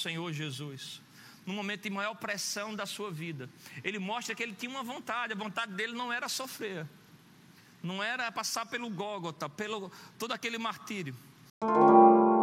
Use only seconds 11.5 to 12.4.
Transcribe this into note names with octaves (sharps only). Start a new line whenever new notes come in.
A3
F4
D#3
C#4
G3